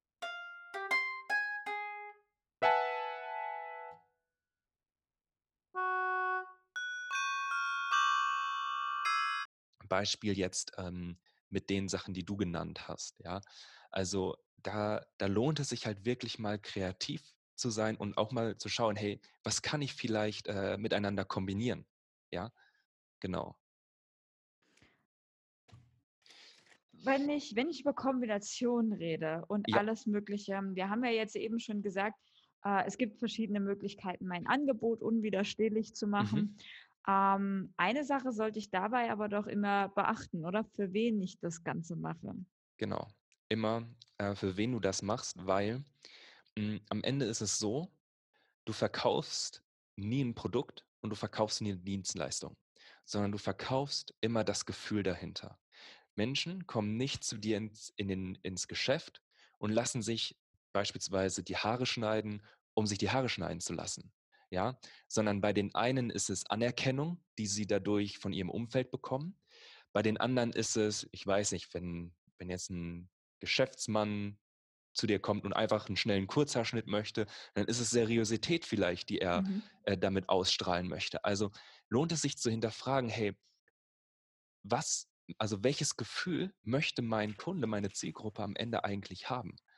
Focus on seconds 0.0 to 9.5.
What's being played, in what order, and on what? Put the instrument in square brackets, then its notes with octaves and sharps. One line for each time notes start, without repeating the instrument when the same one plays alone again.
[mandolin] F5
G4
C6
G#5
G#4
[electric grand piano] B4 E5 F#5 G#5 A5
[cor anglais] F#4
[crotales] F#6
C#6 G6 D#7
F6
C#6 D6 E6 G6 F#7
E6 G#6 C7 D#7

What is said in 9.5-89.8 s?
Beispiel jetzt ähm, mit den Sachen, die du genannt hast. Ja? Also da, da lohnt es sich halt wirklich mal kreativ zu sein und auch mal zu schauen, hey, was kann ich vielleicht äh, miteinander kombinieren? Ja, genau. Wenn ich, wenn ich über Kombinationen rede und Ja. alles Mögliche, wir haben ja jetzt eben schon gesagt, äh, es gibt verschiedene Möglichkeiten, mein Angebot unwiderstehlich zu machen. Mhm. Ähm, eine Sache sollte ich dabei aber doch immer beachten, oder? Für wen ich das Ganze mache. Genau. Immer, für wen du das machst, weil hm, am Ende ist es so, du verkaufst nie ein Produkt und du verkaufst nie eine Dienstleistung, sondern du verkaufst immer das Gefühl dahinter. Menschen kommen nicht zu dir ins, in den, ins Geschäft und lassen sich beispielsweise die Haare schneiden, um sich die Haare schneiden zu lassen. Ja, sondern bei den einen ist es Anerkennung, die sie dadurch von ihrem Umfeld bekommen. Bei den anderen ist es, ich weiß nicht, wenn, wenn jetzt ein Geschäftsmann zu dir kommt und einfach einen schnellen Kurzhaarschnitt möchte, dann ist es Seriosität vielleicht, die er Mhm. äh, damit ausstrahlen möchte. Also lohnt es sich zu hinterfragen, hey, was, also welches Gefühl möchte mein Kunde, meine Zielgruppe am Ende eigentlich haben?